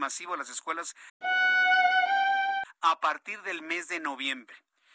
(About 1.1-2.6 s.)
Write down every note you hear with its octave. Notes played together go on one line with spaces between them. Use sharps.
F#5
G5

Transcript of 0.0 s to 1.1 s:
masivo a las escuelas